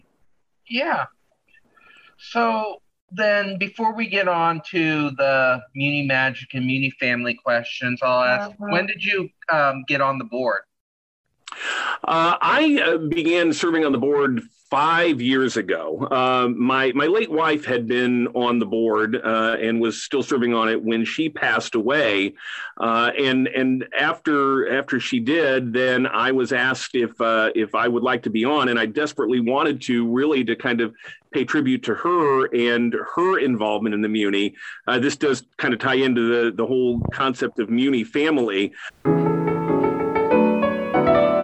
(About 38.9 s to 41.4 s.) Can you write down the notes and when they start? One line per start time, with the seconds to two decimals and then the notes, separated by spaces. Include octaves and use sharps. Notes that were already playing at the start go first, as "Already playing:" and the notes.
39.05 C#3 E3 B3 E4 G#4
39.26 A4
39.47 A4
39.68 B2 F#3 C#4 E4 G#4
39.83 A4
40.00 A4
40.15 A4
40.31 F#3 A3 D4 B4
40.62 C#5
40.94 D3 F#3 B3 E4 F#5
41.07 E5
41.15 D5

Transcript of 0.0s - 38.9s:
Yeah. So then, before we get on to the Muni Magic and Muni family questions, I'll ask uh-huh. when did you um, get on the board? Uh, I uh, began serving on the board five years ago. Um, my my late wife had been on the board uh, and was still serving on it when she passed away. Uh, and and after after she did, then I was asked if uh, if I would like to be on, and I desperately wanted to really to kind of pay tribute to her and her involvement in the Muni. Uh, this does kind of tie into the, the whole concept of Muni family,